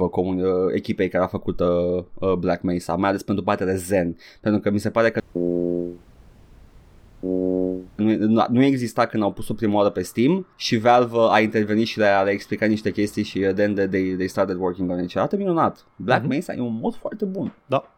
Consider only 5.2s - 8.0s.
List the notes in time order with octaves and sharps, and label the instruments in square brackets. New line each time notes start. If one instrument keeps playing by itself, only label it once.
[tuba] F2
F#2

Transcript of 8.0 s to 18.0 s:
nu, nu, nu exista când au pus-o prima oară pe Steam și Valve uh, a intervenit și le-a, le-a explicat niște chestii și uh, then they, they, they started working on it și arată minunat. Black Mhm. Mesa e un mod foarte bun, Da.